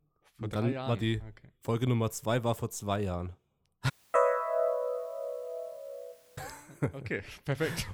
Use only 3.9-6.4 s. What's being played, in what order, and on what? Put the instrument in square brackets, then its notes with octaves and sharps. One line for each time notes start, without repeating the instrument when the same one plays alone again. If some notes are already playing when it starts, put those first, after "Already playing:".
[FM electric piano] B4 C#5 D#5 E5